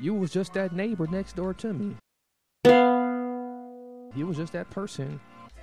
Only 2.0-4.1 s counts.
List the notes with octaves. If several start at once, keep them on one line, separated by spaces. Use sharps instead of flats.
B3 F5